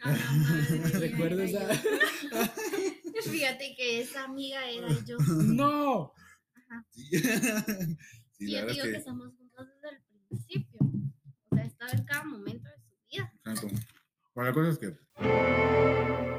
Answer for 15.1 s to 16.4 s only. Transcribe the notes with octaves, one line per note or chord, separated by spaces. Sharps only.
E2 B2 C4 A4 D5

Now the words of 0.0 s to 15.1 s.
A la madre. ¿Recuerdas esa? Fíjate que esa amiga era yo. ¡No! Sí, Y Sí, yo digo que que. somos juntos desde el principio. O sea, estaba en cada momento de su vida. Exacto. Bueno, la cosa es que.